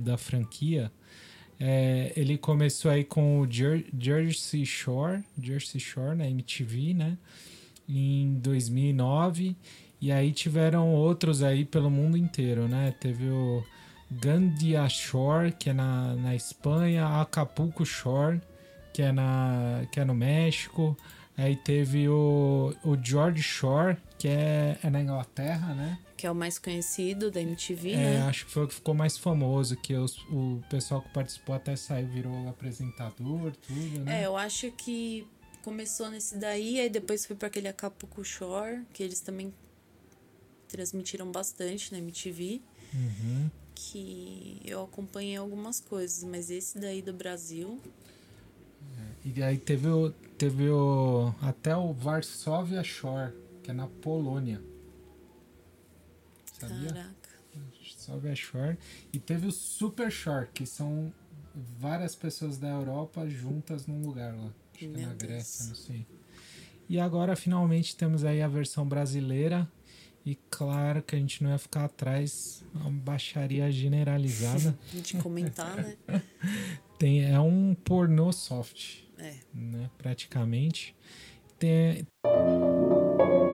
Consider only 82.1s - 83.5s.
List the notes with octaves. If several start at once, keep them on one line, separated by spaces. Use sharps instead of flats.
D5
F2 D#5
D5
D3 F#3
D5
F2 C#5